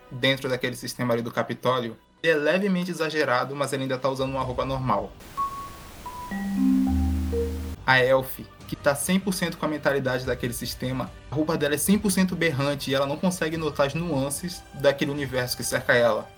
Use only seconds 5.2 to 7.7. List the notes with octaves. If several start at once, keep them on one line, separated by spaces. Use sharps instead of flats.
C#6
B5
G3
C4
D#2
A#4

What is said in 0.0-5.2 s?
dentro daquele sistema ali do Capitólio, ele é levemente exagerado, mas ele ainda tá usando uma roupa normal.